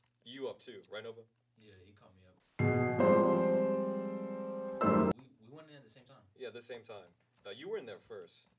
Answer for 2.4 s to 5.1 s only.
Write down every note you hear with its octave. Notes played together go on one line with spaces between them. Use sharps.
B2 G#4 C7
F3 G3 G#3 C4 C5
F#2 D#3 G3 A3 C5 E6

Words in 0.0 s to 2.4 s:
you up too, right, Nova? Yeah, he called me up.